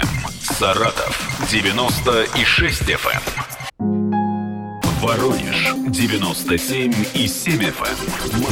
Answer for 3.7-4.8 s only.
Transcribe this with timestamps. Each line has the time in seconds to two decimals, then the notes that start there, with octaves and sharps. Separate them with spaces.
3.80 G#2 F3 G#3
4.12 G#5